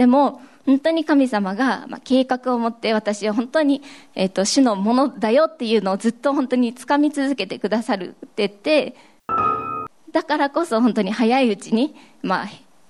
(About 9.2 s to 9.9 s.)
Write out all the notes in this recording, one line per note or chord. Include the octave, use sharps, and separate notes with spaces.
E6
D#6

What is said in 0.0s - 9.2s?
でも、本当に神様が、まあ、計画を持って私は本当に、えっ、ー、と、主のものだよっていうのをずっと本当に掴み続けてくださるってて、